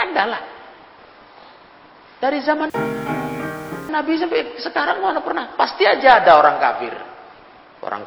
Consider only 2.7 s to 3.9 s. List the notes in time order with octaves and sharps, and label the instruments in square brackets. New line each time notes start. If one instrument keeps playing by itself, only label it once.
[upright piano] D2 C3 D#3 A#4
E2 C3 D#3
G2 D#3 G4
C#3 F3